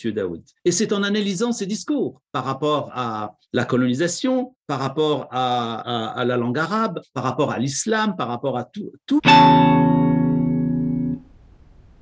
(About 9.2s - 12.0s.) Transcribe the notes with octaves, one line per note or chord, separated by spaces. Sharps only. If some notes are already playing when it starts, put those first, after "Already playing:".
E2 C#3 C#4 F#4 A4 A5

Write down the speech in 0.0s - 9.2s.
Daoud. Et c'est en analysant ses discours par rapport à la colonisation, par rapport à, la langue arabe, par rapport à l'islam, par rapport à tout,